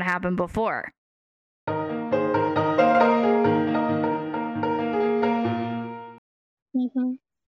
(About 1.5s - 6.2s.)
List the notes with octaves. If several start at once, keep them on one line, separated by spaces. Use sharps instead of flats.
D#3 A#4 D#5
A#3
D#3 G#4 C5
D#3 A#4
D#3 A#4 D#5
A#3 C5 F5
F5
A#3 A#4 D#5
A#3 G#4
D#3 A#4
A#3
A#4 D#5
D#3
A#4
D#3
A#3 A#4
D#3
A#4
A#3
G#4
A#3
A#3 A#4
A#2